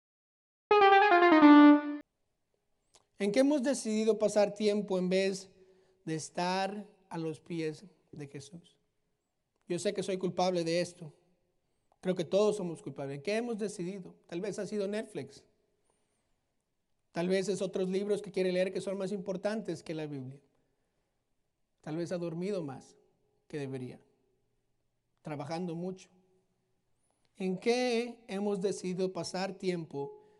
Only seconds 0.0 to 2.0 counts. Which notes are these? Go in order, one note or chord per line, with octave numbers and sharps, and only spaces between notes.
G#4
G4
G4
G#4
F4
F4
D#4
D4